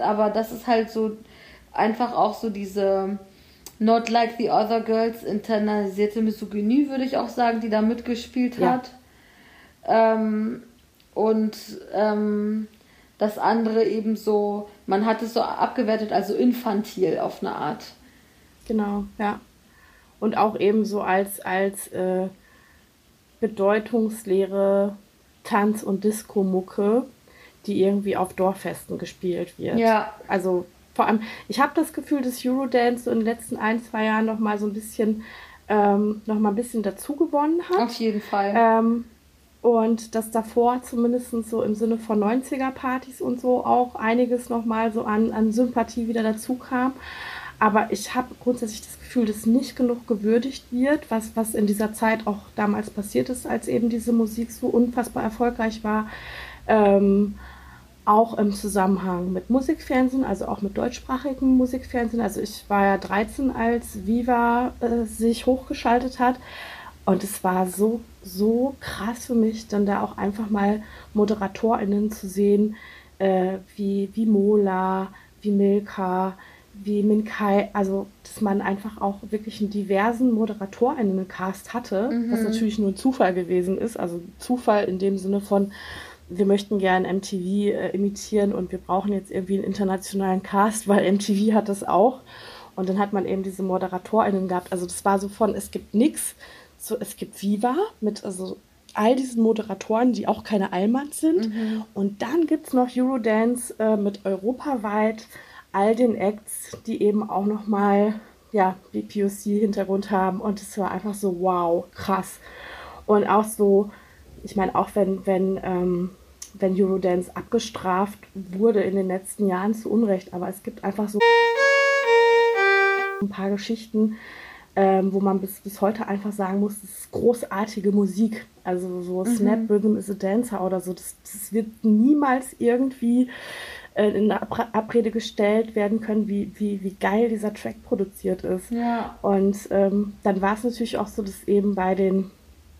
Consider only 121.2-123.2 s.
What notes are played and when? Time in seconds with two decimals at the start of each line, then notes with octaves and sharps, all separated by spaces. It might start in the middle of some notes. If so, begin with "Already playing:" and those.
Already playing: A#4
121.57 C#5
122.06 A#4
122.56 G4